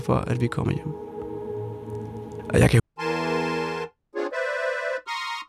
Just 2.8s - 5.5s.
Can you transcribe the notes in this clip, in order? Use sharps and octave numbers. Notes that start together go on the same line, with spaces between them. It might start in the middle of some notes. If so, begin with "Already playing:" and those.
E2 E3 A#4 G#5 A5 C6
C4 D4 F4 G#4 C#5
B4 C5 D5 E5
A#5 C6 C#6 D#6 F6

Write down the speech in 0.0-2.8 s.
for, at vi kommer hjem. Og jeg kan